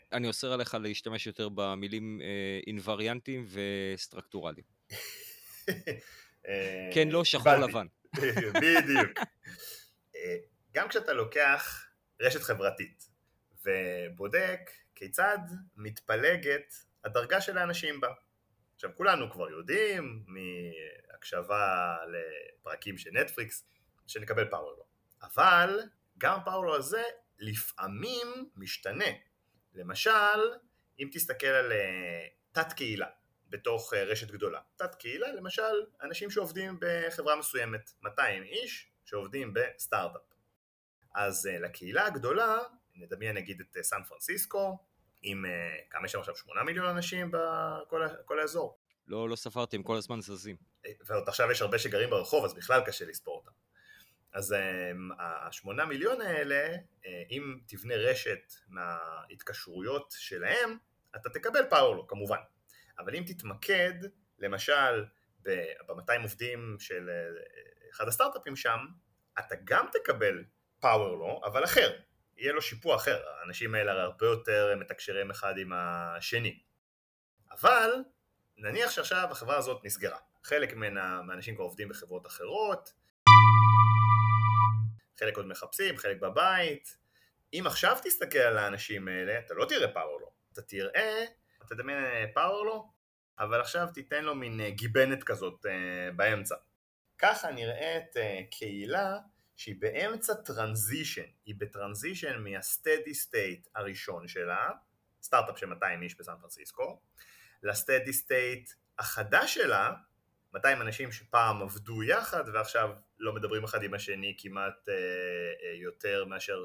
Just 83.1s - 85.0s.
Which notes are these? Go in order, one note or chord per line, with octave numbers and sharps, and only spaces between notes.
A2 B5 D6